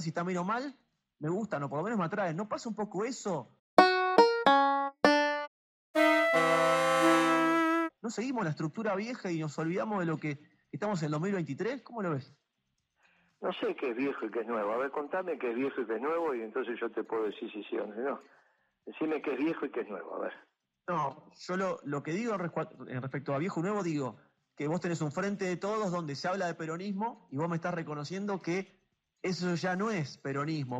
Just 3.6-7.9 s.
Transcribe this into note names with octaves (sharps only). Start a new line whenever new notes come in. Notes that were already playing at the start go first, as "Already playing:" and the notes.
F#4
A#4
C#4
D4
D#4 E5
E3 C4
E4